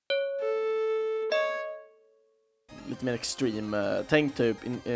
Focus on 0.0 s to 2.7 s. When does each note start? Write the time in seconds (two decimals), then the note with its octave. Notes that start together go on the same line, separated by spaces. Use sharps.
0.10 C#5
0.41 A4
1.31 C#5 D#5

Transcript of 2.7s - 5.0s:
lite mer extreme, eh, tänk typ in,